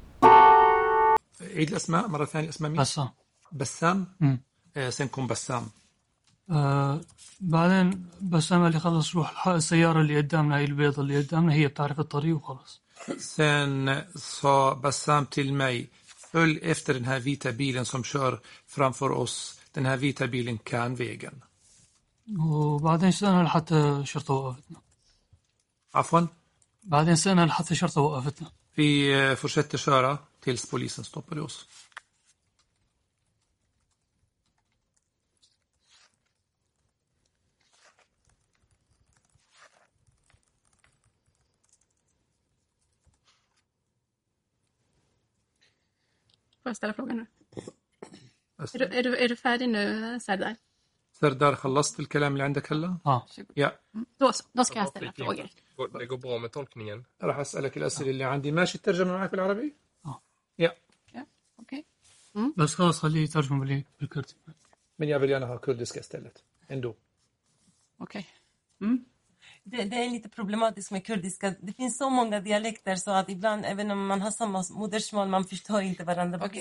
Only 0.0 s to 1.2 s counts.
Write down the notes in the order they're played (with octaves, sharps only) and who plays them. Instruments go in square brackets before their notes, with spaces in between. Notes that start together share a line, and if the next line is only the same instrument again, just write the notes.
[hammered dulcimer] F#4 G4 A4 A#5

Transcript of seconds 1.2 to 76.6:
عيد الأسماء مرة ثانية اسمها مين؟ بسام بسام مم. eh, sen kom Bassam. آه بعدين بسام قال لي خلص روح السيارة اللي قدامنا هي البيضة اللي قدامنا هي بتعرف الطريق وخلص Sen sa Bassam till mig, följ efter den här vita bilen som kör framför oss. Den här vita bilen kan vägen. وبعدين سألنا لحتى الشرطة وقفتنا Afwan, بعدين سألنا لحتى الشرطة وقفتنا vi fortsätter köra tills polisen stoppade oss. Ställa frågan nu? Är du, är du, är du färdig nu, Serdar? سردار خلصت الكلام اللي عندك هلا؟ آه Ja. Då, då ska jag ställa frågor. Det går bra med tolkningen. راح أسألك الأسئلة اللي عندي ماشي الترجمة معك بالعربي؟ آه. Ja. Ja, okej. بس خلاص خليه يترجم لي بالكرتي Men jag vill gärna ha kurdiska istället. Ändå. Okej. Det, det är lite problematiskt med kurdiska. Det finns så många dialekter så att ibland, även om man har samma modersmål, man förstår inte varandra på Okej.